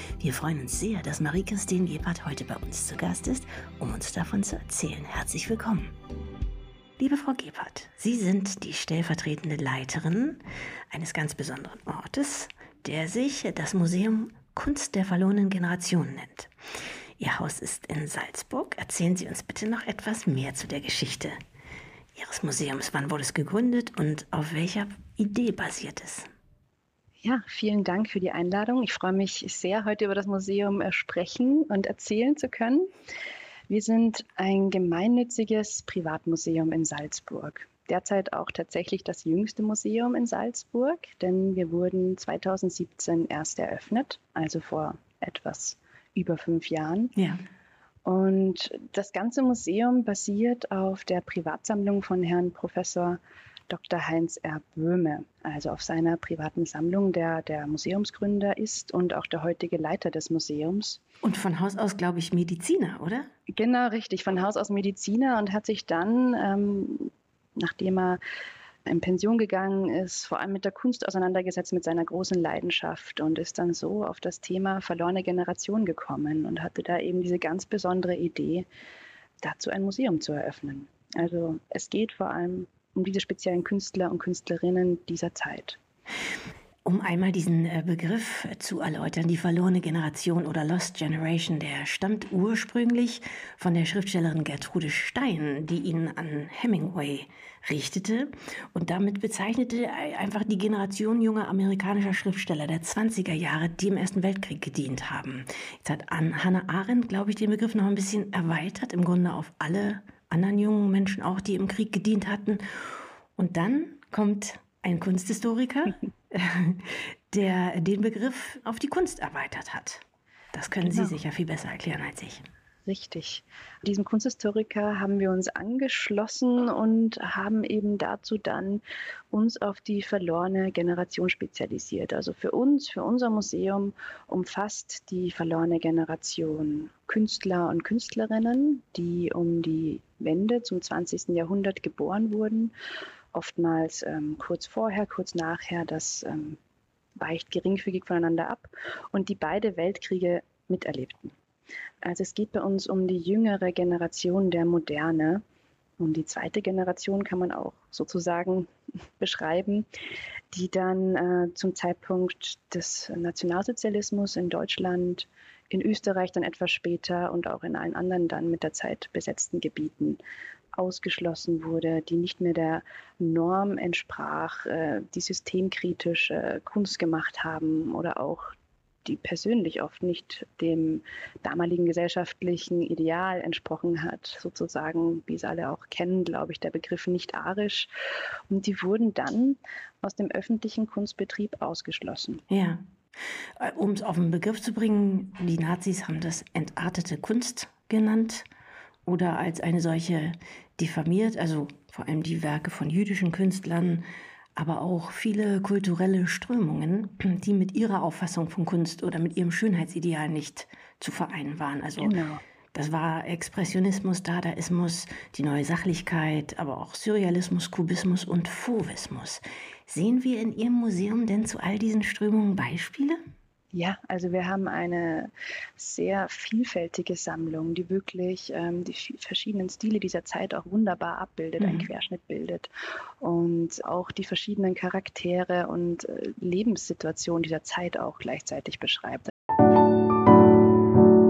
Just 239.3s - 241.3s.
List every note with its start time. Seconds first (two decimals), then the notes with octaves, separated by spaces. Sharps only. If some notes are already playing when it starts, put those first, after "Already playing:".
239.49 A5
239.59 A2 F#3 D4 F#5
239.76 A5
240.10 D6
240.26 A2 F#3 D4 B5
240.94 A2 F#3 D4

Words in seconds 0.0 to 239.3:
Wir freuen uns sehr, dass Marie-Christine Gebhardt heute bei uns zu Gast ist, um uns davon zu erzählen. Herzlich willkommen. Liebe Frau Gebhardt, Sie sind die stellvertretende Leiterin eines ganz besonderen Ortes, der sich das Museum Kunst der verlorenen Generationen nennt. Ihr Haus ist in Salzburg. Erzählen Sie uns bitte noch etwas mehr zu der Geschichte Ihres Museums. Wann wurde es gegründet und auf welcher Idee basiert es? Ja, vielen Dank für die Einladung. Ich freue mich sehr, heute über das Museum äh, sprechen und erzählen zu können. Wir sind ein gemeinnütziges Privatmuseum in Salzburg. Derzeit auch tatsächlich das jüngste Museum in Salzburg, denn wir wurden 2017 erst eröffnet, also vor etwas über fünf Jahren. Ja. Und das ganze Museum basiert auf der Privatsammlung von Herrn Professor Dr. Heinz R. Böhme, also auf seiner privaten Sammlung, der der Museumsgründer ist und auch der heutige Leiter des Museums. Und von Haus aus, glaube ich, Mediziner, oder? Genau, richtig, von Haus aus Mediziner und hat sich dann, ähm, nachdem er in Pension gegangen ist, vor allem mit der Kunst auseinandergesetzt, mit seiner großen Leidenschaft und ist dann so auf das Thema verlorene Generation gekommen und hatte da eben diese ganz besondere Idee, dazu ein Museum zu eröffnen. Also es geht vor allem um diese speziellen Künstler und Künstlerinnen dieser Zeit. Um einmal diesen äh, Begriff zu erläutern, die verlorene Generation oder Lost Generation, der stammt ursprünglich von der Schriftstellerin Gertrude Stein, die ihn an Hemingway richtete und damit bezeichnete einfach die Generation junger amerikanischer Schriftsteller der 20er Jahre, die im Ersten Weltkrieg gedient haben. Jetzt hat Hannah Arendt, glaube ich, den Begriff noch ein bisschen erweitert, im Grunde auf alle anderen jungen Menschen auch, die im Krieg gedient hatten. Und dann kommt ein Kunsthistoriker, der den Begriff auf die Kunst erweitert hat. Das können genau. Sie sicher viel besser erklären als ich. Richtig. Diesem Kunsthistoriker haben wir uns angeschlossen und haben eben dazu dann uns auf die verlorene Generation spezialisiert. Also für uns, für unser Museum umfasst die verlorene Generation Künstler und Künstlerinnen, die um die Wende zum 20. Jahrhundert geboren wurden oftmals ähm, kurz vorher, kurz nachher. Das ähm, weicht geringfügig voneinander ab und die beide Weltkriege miterlebten. Also es geht bei uns um die jüngere Generation der Moderne. Um die zweite Generation kann man auch sozusagen beschreiben, die dann äh, zum Zeitpunkt des Nationalsozialismus in Deutschland, in Österreich dann etwas später und auch in allen anderen dann mit der Zeit besetzten Gebieten ausgeschlossen wurde, die nicht mehr der Norm entsprach, äh, die systemkritisch Kunst gemacht haben oder auch die persönlich oft nicht dem damaligen gesellschaftlichen Ideal entsprochen hat, sozusagen, wie es alle auch kennen, glaube ich, der Begriff nicht arisch. Und die wurden dann aus dem öffentlichen Kunstbetrieb ausgeschlossen. Ja. Äh, um es auf den Begriff zu bringen, die Nazis haben das entartete Kunst genannt oder als eine solche diffamiert, also vor allem die Werke von jüdischen Künstlern, aber auch viele kulturelle Strömungen, die mit ihrer Auffassung von Kunst oder mit ihrem Schönheitsideal nicht zu vereinen waren. Also genau. das war Expressionismus, Dadaismus, die neue Sachlichkeit, aber auch Surrealismus, Kubismus und Fauvismus. Sehen wir in Ihrem Museum denn zu all diesen Strömungen Beispiele? Ja, also wir haben eine sehr vielfältige Sammlung, die wirklich ähm, die verschiedenen Stile dieser Zeit auch wunderbar abbildet, mhm. einen Querschnitt bildet und auch die verschiedenen Charaktere und äh, Lebenssituationen dieser Zeit auch gleichzeitig beschreibt.